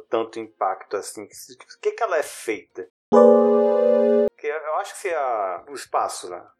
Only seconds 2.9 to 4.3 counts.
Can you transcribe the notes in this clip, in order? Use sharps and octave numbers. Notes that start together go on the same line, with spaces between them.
A#3 G#4 B4 C5 D5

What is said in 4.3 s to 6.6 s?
Porque eu acho que se a, o espaço, né?